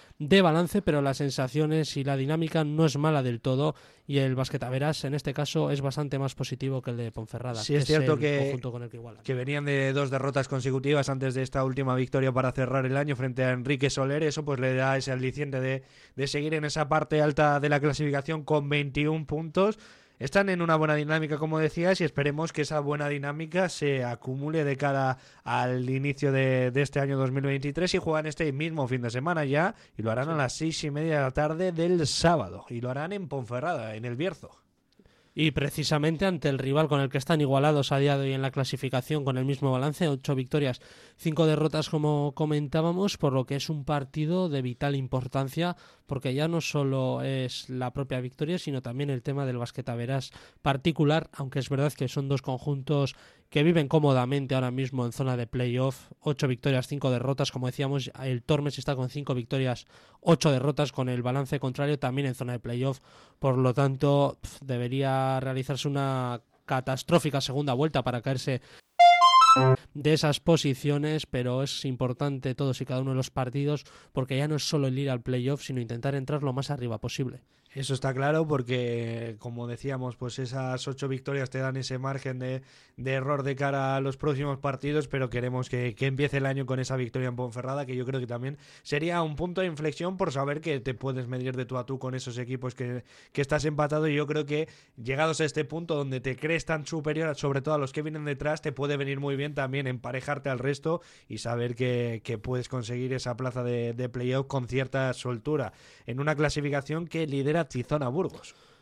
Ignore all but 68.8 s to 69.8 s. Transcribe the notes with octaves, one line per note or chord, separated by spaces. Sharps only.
F5
C6
E6
C3